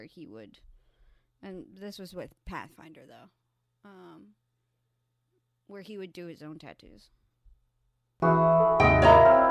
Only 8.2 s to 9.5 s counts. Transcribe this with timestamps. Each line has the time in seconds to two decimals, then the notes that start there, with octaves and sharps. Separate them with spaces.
8.22 E3 E4 F#4 G#4
8.60 A4
8.80 D#2 G#2 C3 G#3 A4 D#5 G5
9.02 A#3 E4 F4 C#5 D#5 A#5
9.25 C4 F6